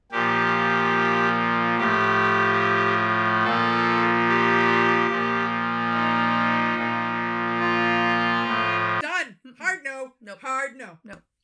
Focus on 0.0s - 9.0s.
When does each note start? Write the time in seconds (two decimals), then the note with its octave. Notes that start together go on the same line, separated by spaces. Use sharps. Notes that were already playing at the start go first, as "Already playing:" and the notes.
0.11 A#2 F3 G4
1.77 A2 F3 G4
3.44 A#2 F3 A4
4.28 G4
5.10 A#2 F3
5.94 D#4
6.78 A#2 F3
7.60 F4
8.43 A2 F3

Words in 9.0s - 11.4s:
done. Hard no. Nope. Hard no. no.